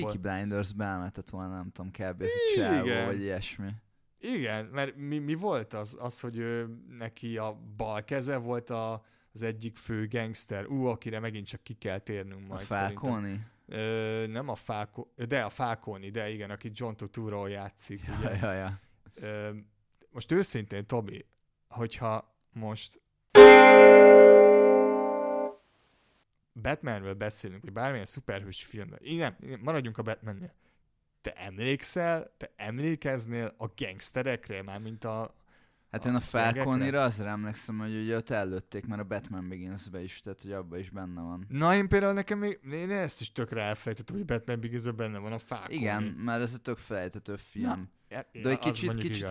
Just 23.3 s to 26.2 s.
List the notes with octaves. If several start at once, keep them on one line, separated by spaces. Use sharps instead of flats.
G#3 C4 D4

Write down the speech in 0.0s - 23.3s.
Peaky Blinders beelmetett volna, nem tudom, kb. ez a csávó, vagy ilyesmi. Igen, mert mi, mi volt az, az hogy ő, neki a bal keze volt a, az egyik fő gangster. Ú, akire megint csak ki kell térnünk A majd. Falcone? Ö, nem a Fáko, de a Falcone, de igen, aki John Turturro játszik. Ja, Ugye? ja, ja. Ö, most őszintén, Tobi, hogyha most